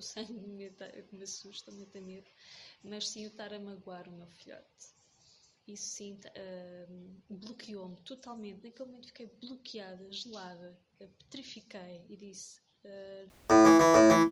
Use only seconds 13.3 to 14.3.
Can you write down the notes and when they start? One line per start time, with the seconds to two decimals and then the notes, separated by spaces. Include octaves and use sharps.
13.50 A2
13.65 E3
13.79 E3
13.94 A2
14.10 E3